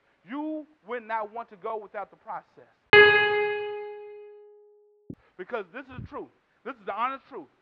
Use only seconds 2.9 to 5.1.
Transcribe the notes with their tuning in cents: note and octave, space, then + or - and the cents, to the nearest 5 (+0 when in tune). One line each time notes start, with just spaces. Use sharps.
G#4 +5